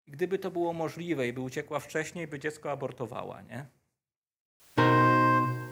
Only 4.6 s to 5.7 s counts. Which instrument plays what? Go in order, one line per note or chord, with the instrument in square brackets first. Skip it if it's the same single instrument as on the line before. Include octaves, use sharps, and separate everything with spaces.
[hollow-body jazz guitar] B2 D#4 A#4 [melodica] C5